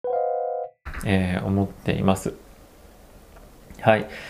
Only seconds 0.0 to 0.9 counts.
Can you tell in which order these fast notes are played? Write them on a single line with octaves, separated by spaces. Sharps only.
B4 F#5 C5 F5 D#5